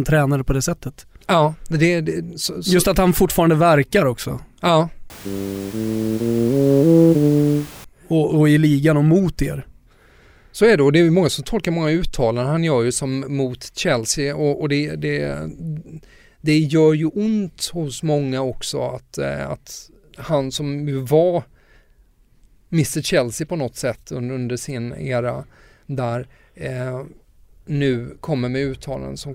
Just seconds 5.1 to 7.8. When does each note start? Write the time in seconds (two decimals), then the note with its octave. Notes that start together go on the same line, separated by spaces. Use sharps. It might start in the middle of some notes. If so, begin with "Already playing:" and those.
5.25 G2
5.73 A2
6.20 A#2
6.52 C#3
6.83 E3
7.15 D3